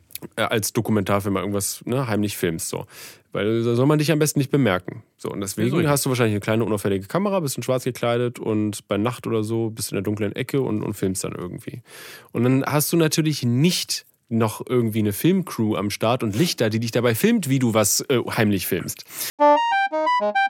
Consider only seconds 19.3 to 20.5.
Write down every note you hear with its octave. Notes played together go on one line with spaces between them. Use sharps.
D4
A#5
G5
D#4
B5
G#3
G5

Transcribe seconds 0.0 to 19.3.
äh, als Dokumentarfilm irgendwas ne, heimlich filmst, so. Weil da soll man dich am besten nicht bemerken. So, und deswegen Ja, hast du wahrscheinlich eine kleine unauffällige Kamera, bist in schwarz gekleidet und bei Nacht oder so bist du in der dunklen Ecke und, und filmst dann irgendwie. Und dann hast du natürlich nicht noch irgendwie eine Filmcrew am Start und Lichter, die dich dabei filmt, wie du was äh, heimlich filmst.